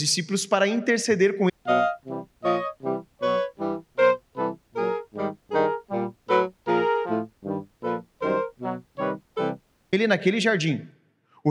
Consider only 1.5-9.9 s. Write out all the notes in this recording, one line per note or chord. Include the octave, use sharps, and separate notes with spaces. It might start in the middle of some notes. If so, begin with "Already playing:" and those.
B2 F#3 D#5 F5
C3 E3 G3
A#2 F3 C#5 D#5
C3 E3 G3
B2 F#3 B4 C#5
G2 E3 G3
B2 F#3 A#4 C5
C3 E3 G3 A4 B4
A#2 F#3 G#4 A#4
G#2 D#3 G3
G2 D#3 G3 G#4 A#4
A#2 G3
A2 F#3 A4 B4
A#2 F3 G#4 A#4
A2 F3
G2 D#3 G3
A#2 F3 A4 B4
F#2 D#3 G3 A#4 C5
B2 F#3
C3 D#3 G3 B4 C#5
C3 E3 G3 A4 B4